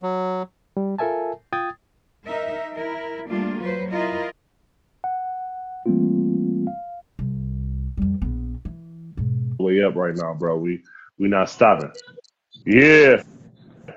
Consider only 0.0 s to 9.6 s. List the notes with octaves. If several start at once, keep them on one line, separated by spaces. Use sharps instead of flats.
F#3
G3
F4 A4 A#4 E5 G#5 A5
F4 G5 D#6 G#6 A6
D#4 A#4 E5
E4 A#4
G3 A3 A#3 D4 F4
F#3 B4 C5
E4 F4 A#4 D#5
F#5
E3 G3 A3 A#3 C4 F4
F5
C2
F2 G3
A#1 B3
E3
G#2 B2